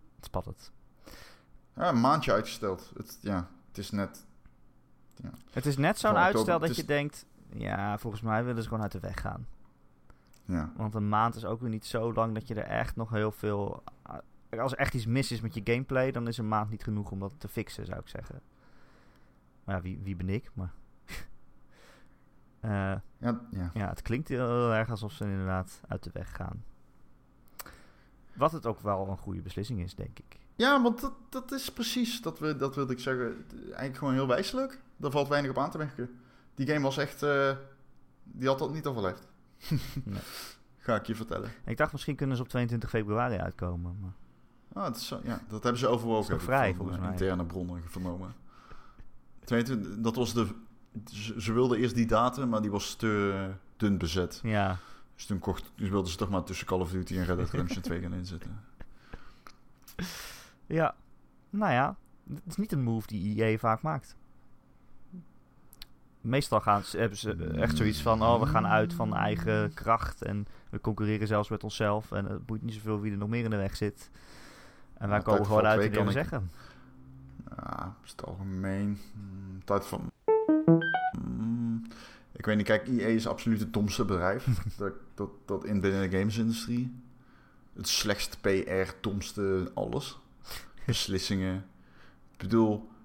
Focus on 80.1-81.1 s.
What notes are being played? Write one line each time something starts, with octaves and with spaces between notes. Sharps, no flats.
A4
D#4
E3
G6
F#5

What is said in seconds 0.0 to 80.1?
spannend. Ja, een maandje uitgesteld. Het, ja, het is net... Het is net zo'n uitstel dat je denkt... Ja, volgens mij willen ze gewoon uit de weg gaan. Ja, Want een maand is ook weer niet zo lang dat je er echt nog heel veel... Als er echt iets mis is met je gameplay, dan is een maand niet genoeg om dat te fixen, zou ik zeggen. Maar ja, wie, wie ben ik? Maar... Eh, ja, ja. ja, het klinkt heel erg alsof ze inderdaad uit de weg gaan. Wat het ook wel een goede beslissing is, denk ik. Ja want dat, dat is precies, dat, we, dat wilde ik zeggen, eigenlijk gewoon heel wijselijk. Daar valt weinig op aan te merken. Die game was echt... eh, die had dat niet overleefd. Nee. Ga ik je vertellen. Ik dacht misschien kunnen ze op 22 februari uitkomen. Maar... Ah, is zo, ja, dat hebben ze overwogen. Ik vrij, volgens eh, mij? Interne bronnen vernomen. 22, dat was de... Ze, ze wilden eerst die datum, maar die was te dun bezet. Ja, Dus toen kocht, dus wilden ze toch maar tussen Call of Duty en Red Dead Redemption 2 gaan inzetten. ja. Nou ja, het is niet een move die EA vaak maakt. Meestal gaan ze, hebben ze echt zoiets van... Oh, we gaan uit van eigen kracht. En we concurreren zelfs met onszelf. En het boeit niet zoveel wie er nog meer in de weg zit. En wij Ja, komen gewoon uit 2 en kan zeggen. Ja, is het algemeen. Hmm, tijd van...